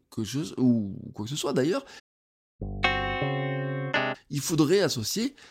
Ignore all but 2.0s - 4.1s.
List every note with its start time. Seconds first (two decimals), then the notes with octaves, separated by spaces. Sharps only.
2.61 G1
2.84 C4 F#4
3.21 C#3
3.94 C3 G#3 D4